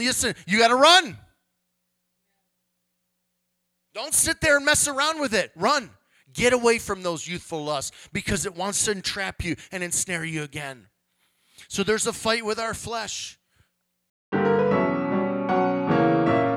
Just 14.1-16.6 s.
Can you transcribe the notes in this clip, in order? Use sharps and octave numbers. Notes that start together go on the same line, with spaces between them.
G2 D3 A#3 G4
A#4
B4
E2 B2 F#3 C#4 E5
B2 G3 C#4
B2 F#3 C#4 F#5
E2 C#3 E3 A#3 C#4
A#2 A#3 C#4 E5